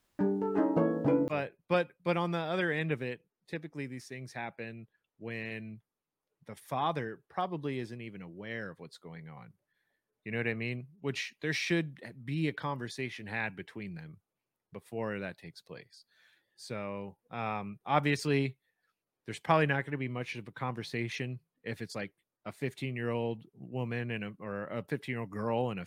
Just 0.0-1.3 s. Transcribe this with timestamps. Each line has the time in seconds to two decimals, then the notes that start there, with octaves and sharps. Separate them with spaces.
0.19 G3 D4
0.42 A4
0.54 C#4 D#4 E4 G#4 A4
0.76 E3 A#3 A4 C#5
1.05 C#3 A3 D4 E4 B4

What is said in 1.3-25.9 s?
but but but on the other end of it, typically these things happen when the father probably isn't even aware of what's going on. You know what I mean? Which there should be a conversation had between them before that takes place. So, um obviously there's probably not going to be much of a conversation if it's like a 15 year old woman and a, or a 15 year old girl and a